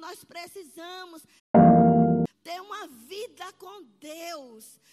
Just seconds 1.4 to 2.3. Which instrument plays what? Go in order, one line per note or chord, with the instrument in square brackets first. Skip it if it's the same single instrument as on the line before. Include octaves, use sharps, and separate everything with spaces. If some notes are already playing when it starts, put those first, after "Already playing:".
[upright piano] F2 E3 G3 A#3 F5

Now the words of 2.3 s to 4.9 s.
ter uma vida com Deus.